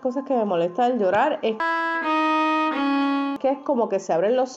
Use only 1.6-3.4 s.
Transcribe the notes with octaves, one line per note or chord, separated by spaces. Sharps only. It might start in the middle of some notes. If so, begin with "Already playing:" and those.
Already playing: E4
D#4
C#4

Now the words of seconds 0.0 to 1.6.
cosas que me molesta al llorar es